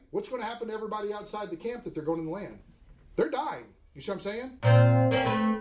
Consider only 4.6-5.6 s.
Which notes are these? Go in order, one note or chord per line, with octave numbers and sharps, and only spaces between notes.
A#2 C4 F4
A#3 C4 C#4
A3 B4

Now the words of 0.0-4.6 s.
What's going to happen to everybody outside the camp that they're going to the land? They're dying. You see what I'm saying?